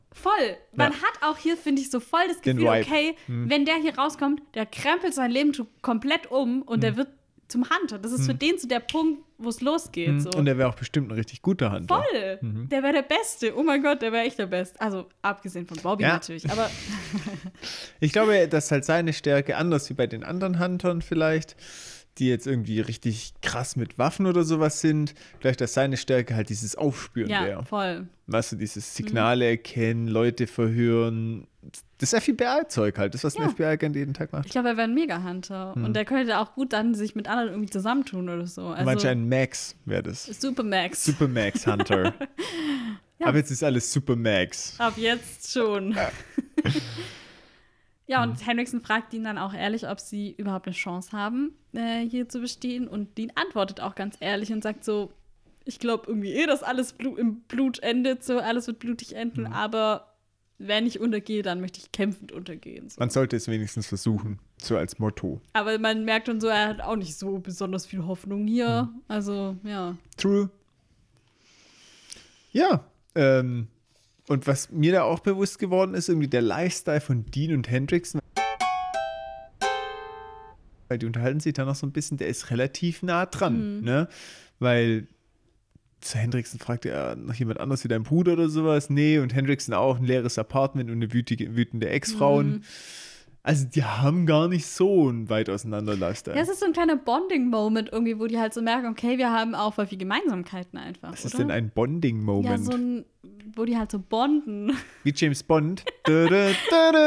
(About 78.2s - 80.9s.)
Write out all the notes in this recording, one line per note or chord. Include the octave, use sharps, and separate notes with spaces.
A4 C#5 G5
F#5 G#5 C#6
E5 G5
G#4 A4 C5 G5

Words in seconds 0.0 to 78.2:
Voll. Man Ja. hat auch hier, finde ich, so voll das Gefühl, okay, wenn der hier rauskommt, der krempelt sein Leben komplett um und der wird zum Hunter. Das ist für den so der Punkt, wo es losgeht. So. Und er wäre auch bestimmt ein richtig guter Hunter. Voll. Der wäre der Beste. Oh mein Gott, der wäre echt der Beste. Also abgesehen von Bobby Ja. natürlich. Aber Ich glaube, dass halt seine Stärke, anders wie bei den anderen Huntern vielleicht, die jetzt irgendwie richtig krass mit Waffen oder sowas sind, vielleicht, dass seine Stärke halt dieses Aufspüren ja, wäre. voll. Weißt du, dieses Signale erkennen, Leute verhören. Das FBI-Zeug halt, das, was Ja. ein FBI-Agent jeden Tag macht. Ich glaube, er wäre ein Mega-Hunter. Und der könnte auch gut dann sich mit anderen irgendwie zusammentun oder so. Also, Manch ein Max wäre das. Super Max. Super Max Hunter. Aber jetzt ist alles Super Max. Ab jetzt schon. ja, und Henriksen fragt ihn dann auch ehrlich, ob sie überhaupt eine Chance haben, äh, hier zu bestehen. Und Dean antwortet auch ganz ehrlich und sagt so, ich glaube irgendwie eh, dass alles Blu im Blut endet, so alles wird blutig enden, aber wenn ich untergehe, dann möchte ich kämpfend untergehen. So. Man sollte es wenigstens versuchen, so als Motto. Aber man merkt dann so, er hat auch nicht so besonders viel Hoffnung hier. Also, ja. True. Ja, ähm, und was mir da auch bewusst geworden ist, irgendwie der Lifestyle von Dean und Hendrickson,